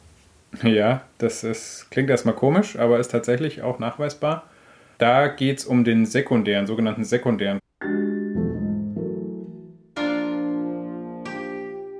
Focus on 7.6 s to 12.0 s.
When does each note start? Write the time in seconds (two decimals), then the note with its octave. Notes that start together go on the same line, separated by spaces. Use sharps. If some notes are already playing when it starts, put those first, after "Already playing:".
7.81 G#3 D4 F#4 G4 A6
8.34 B1 E2 E3 F3 A3
8.54 G#2
8.96 E3 F#3 A3 A#4
9.96 A#1 F3 D4 F4 A#4
11.25 G4